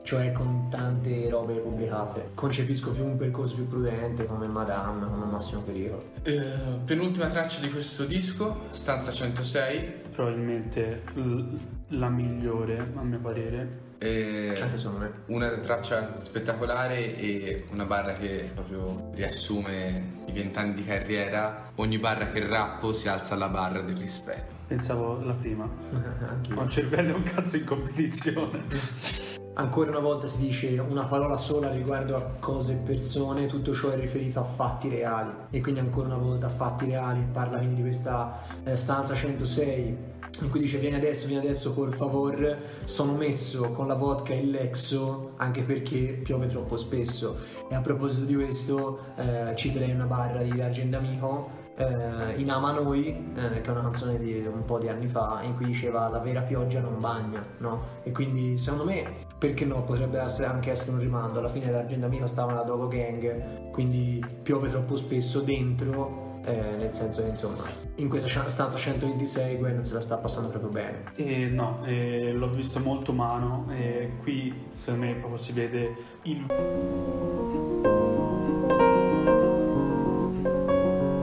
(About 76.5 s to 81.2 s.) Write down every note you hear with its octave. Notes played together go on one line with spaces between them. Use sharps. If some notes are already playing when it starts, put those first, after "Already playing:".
Already playing: C4 C#5
F3
F#2
F#2
C4
F3
A#3
D#3
F4
G#2 C5
A#3
D#3
F#3
D#3
C4
C5
F2 A#4
F#3
D#3
A#3 C5
F#3
D#4
C#3
A#3
F#3
F#3
C#3
C5
C#4
F#2 C#5
F#3
C#3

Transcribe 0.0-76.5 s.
Cioè con tante robe pubblicate. Concepisco più un percorso più prudente come Madame, come Massimo Pericolo. Eh, penultima traccia di questo disco, Stanza 106. Probabilmente l- la migliore, a mio parere. eh, Anche secondo me. una traccia spettacolare e una barra che proprio riassume i vent'anni di carriera. Ogni barra che rappo si alza alla barra del rispetto. Pensavo la prima. Ho il cervello è un cazzo in competizione. Ancora una volta si dice una parola sola riguardo a cose e persone, tutto ciò è riferito a fatti reali. E quindi ancora una volta fatti reali, parla quindi di questa eh, stanza 106 in cui dice vieni adesso, vieni adesso por favor, sono messo con la vodka e il Lexo anche perché piove troppo spesso. E a proposito di questo eh, citerei una barra di Argent Amico eh, in Ama Noi, eh, che è una canzone di un po' di anni fa, in cui diceva la vera pioggia non bagna, no? E quindi secondo me, perché no, potrebbe essere anche essere un rimando, alla fine l'agenda amica stava nella Dogo Gang, quindi piove troppo spesso dentro eh, nel senso che insomma in questa stanza 126 Gwen non se la sta passando proprio bene. Eh, no, eh, l'ho visto molto umano e qui secondo me proprio si vede il